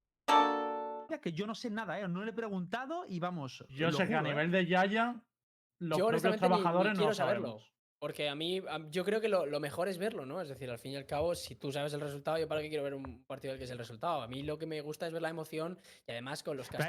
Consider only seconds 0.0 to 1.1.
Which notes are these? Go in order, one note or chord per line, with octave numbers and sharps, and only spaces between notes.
A#3 D4 F#4 A4